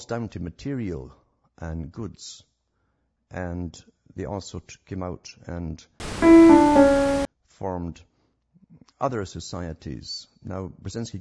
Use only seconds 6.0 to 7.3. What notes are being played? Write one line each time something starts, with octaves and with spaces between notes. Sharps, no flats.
E4
D4
C#4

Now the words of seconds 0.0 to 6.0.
down to material and goods. And they also came out and